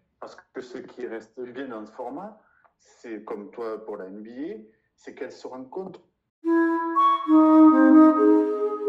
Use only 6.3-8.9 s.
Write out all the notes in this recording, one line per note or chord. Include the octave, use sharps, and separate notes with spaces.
E4
C#6
D#4
C4
D#4
G#4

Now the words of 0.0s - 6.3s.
Parce que ce qui reste bien dans ce format, c'est comme toi pour la NBA, c'est qu'elle se rencontre